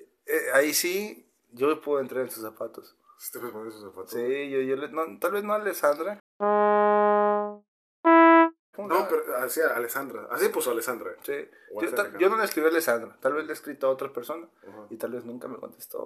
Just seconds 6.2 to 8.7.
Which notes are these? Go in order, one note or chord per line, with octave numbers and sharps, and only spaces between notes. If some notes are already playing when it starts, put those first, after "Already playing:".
G#3
E4